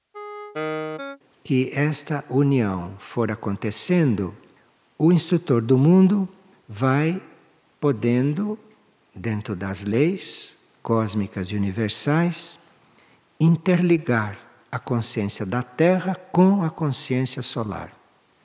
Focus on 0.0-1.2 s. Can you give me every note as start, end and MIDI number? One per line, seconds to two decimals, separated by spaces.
0.15 0.49 68
0.55 0.94 51
0.98 1.12 61